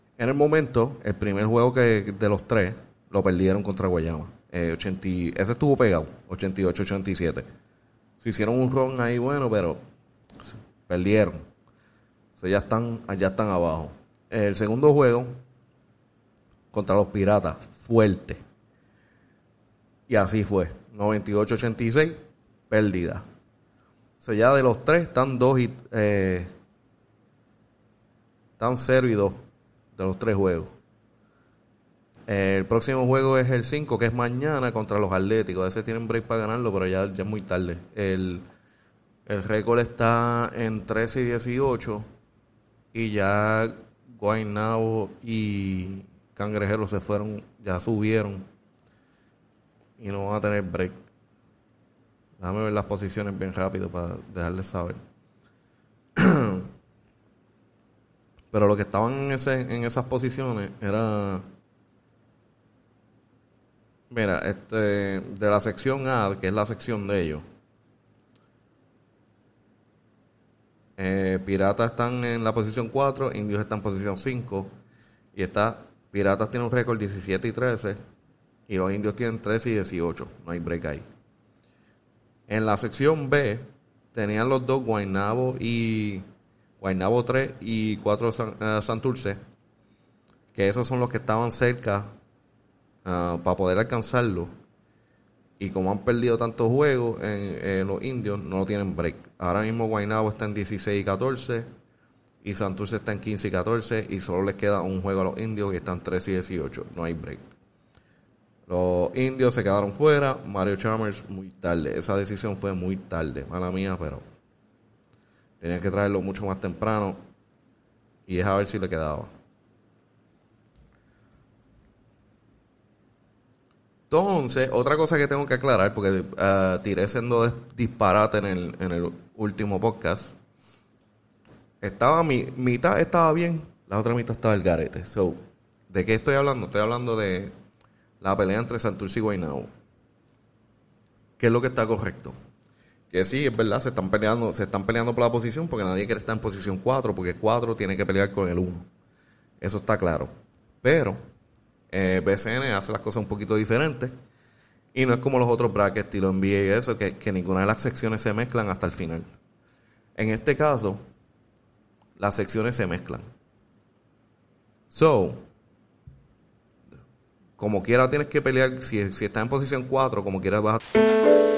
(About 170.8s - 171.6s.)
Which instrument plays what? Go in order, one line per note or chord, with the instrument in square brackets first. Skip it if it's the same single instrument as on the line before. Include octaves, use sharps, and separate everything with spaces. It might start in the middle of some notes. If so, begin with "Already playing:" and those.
[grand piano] A3 [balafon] B3
[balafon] D4 G#4 B4 D5